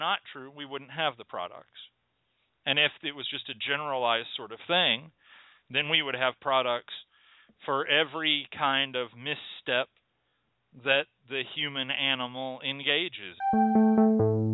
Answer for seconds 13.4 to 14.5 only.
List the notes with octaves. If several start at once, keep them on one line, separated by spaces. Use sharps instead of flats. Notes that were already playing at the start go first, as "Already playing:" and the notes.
Already playing: G5
A3
A3
A3
A2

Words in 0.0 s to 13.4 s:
not true, we wouldn't have the products. And if it was just a generalized sort of thing, then we would have products for every kind of misstep that the human animal engages